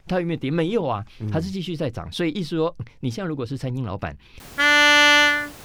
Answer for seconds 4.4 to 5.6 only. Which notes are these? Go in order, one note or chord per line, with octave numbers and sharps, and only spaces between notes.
D4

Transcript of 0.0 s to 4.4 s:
它有没有跌？没有啊，还是继续在涨。所以意思说，你现在如果是餐厅老板，